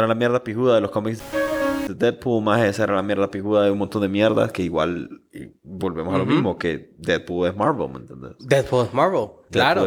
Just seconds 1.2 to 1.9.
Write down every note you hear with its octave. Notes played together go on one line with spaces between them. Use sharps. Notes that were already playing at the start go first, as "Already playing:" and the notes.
Already playing: C#4
D#4 C#5
D#4 D#5
C#5
C#4